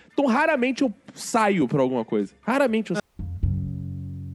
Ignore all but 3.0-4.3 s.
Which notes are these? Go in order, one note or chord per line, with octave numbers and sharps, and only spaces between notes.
F2
F#2 C#3